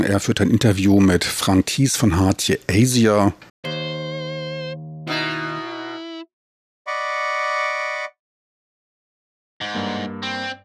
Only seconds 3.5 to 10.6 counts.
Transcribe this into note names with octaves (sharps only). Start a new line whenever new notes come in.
D#2 C5
B2 D#4 E4
D5 D#5 F#5 B5 C#6 D6
G#2
G2 G3 A#3
C4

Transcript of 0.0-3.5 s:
Er führt ein Interview mit Frank Thies von Hartje Asia,